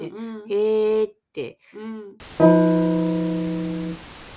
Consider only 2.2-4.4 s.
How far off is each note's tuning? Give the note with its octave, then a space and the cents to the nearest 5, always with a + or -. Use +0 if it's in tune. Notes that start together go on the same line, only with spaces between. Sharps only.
F3 +0 D#4 +40 B4 +0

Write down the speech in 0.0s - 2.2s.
で、うんへーって、うん。